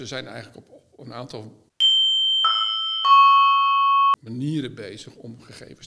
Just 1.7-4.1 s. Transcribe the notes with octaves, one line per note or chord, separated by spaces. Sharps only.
G7
E6
C#6